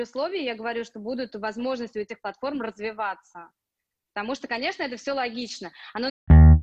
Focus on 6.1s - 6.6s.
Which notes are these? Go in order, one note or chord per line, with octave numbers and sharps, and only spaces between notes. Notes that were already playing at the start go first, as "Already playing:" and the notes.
D#2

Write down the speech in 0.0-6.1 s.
условии, я говорю, что будут возможности у этих платформ развиваться. Потому что, конечно, это все логично. Оно